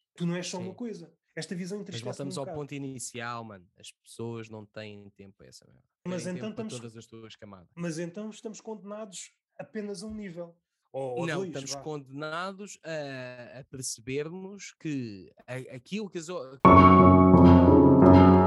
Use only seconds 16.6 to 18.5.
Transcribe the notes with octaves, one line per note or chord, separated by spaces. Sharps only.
F#2 C#6
F#2
F2
C#3
F#2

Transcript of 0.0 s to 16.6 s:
Tu não és só Sim. uma coisa. Esta visão Mas voltamos um ao ponto inicial, mano. As pessoas não têm tempo para essa merda. Mas então estamos... todas as tuas camadas. Mas então estamos condenados apenas a um nível. Ou, ou não, dois, estamos vá. condenados a, a percebermos que a, aquilo que, as,